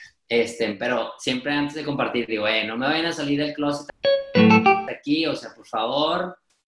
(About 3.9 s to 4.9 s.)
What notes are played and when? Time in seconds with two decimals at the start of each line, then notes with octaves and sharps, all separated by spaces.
4.05 C#5
4.35 A2 F#3 A3 B4
4.50 A4
4.66 G4